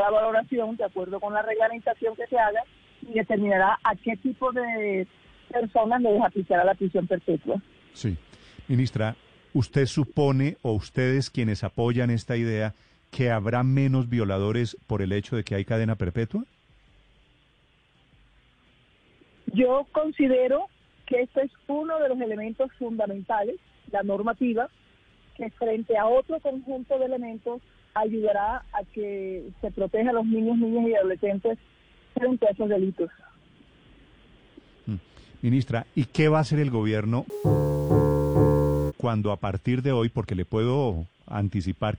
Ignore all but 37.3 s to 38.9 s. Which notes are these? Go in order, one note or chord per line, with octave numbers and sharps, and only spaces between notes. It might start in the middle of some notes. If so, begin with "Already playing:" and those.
Already playing: G#4
D2
D2
D2